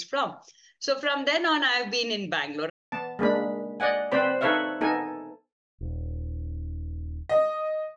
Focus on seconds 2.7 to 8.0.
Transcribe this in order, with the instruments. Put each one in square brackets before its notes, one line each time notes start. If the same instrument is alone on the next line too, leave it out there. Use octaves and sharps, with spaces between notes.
[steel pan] B3 A5
G#3 A#3 D4 B5
D5 D#5 F#5 G#5
C4 B4 C5 D5 B5
D#4 A4 B4 C#5 E5 F5
B3 D#4 A4 G#5
[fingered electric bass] D#1
[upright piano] D#5